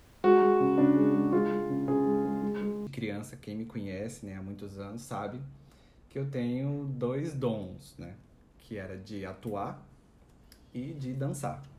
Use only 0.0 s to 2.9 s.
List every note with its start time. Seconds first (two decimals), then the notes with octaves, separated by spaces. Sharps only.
0.24 G#3 F#4
0.42 G#3
0.60 C#3
0.78 C#3 D4
0.97 G#3
1.14 G#3
1.32 G#3 F4
1.51 G#3
1.69 C#3
1.88 C#3 G#4
2.06 G#3
2.25 G#3
2.42 G#3
2.62 G#3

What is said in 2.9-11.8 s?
criança, quem me conhece, né, há muitos anos, sabe que eu tenho dois dons, né, que era de atuar e de dançar.